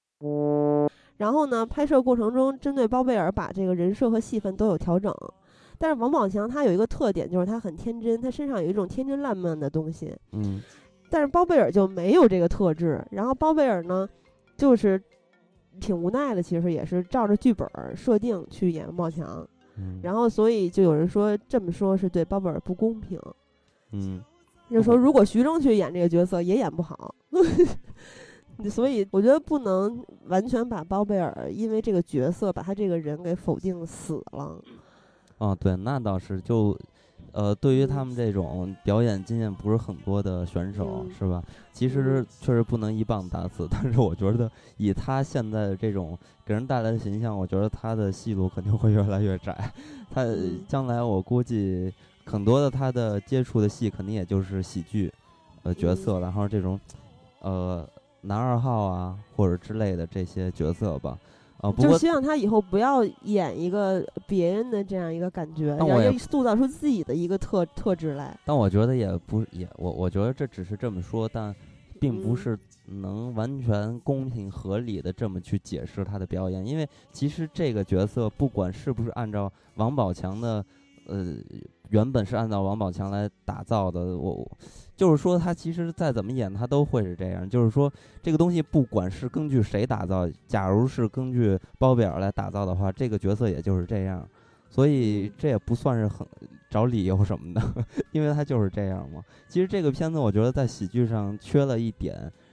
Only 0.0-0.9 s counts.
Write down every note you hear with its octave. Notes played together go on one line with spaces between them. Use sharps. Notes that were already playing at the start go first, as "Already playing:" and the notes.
D3